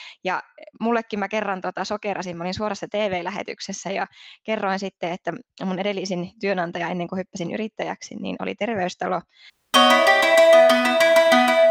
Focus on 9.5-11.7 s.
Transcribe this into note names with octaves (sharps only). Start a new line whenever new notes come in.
B3 C#5 D#5
E4
G4
E4
E4
B3
B3
E4
E4
E4
B3
E4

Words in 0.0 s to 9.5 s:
Ja mullekin mä kerran tota, sokerasin, mä olin suorassa TV-lähetyksessä ja kerroin sitten, että mun edellisin työnantaja ennen kuin hyppäsin yrittäjäksi, niin oli terveystalo,